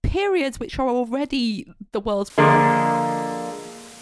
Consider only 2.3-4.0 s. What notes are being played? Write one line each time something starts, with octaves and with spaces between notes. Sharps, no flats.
D3 F3 G#3 A#3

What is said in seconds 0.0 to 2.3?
periods which are already the world's